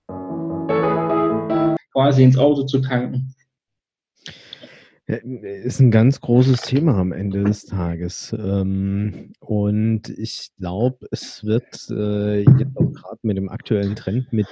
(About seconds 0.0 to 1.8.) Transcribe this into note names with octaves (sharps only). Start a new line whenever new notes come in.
F#2
E3
F#2
E3 A4 C#5
G#4 B4
A2
E4 G#4
E3 E4 G#4
A2
D#3 E4